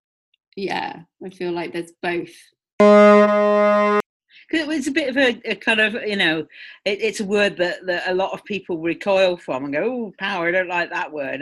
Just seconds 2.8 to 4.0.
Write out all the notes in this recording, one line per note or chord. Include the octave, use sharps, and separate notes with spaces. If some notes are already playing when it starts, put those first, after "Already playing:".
Already playing: G#3
G#3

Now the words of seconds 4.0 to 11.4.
It's a bit of a, a kind of, you know, it, it's a word that, that a lot of people recoil from and go, oh, power, I don't like that word.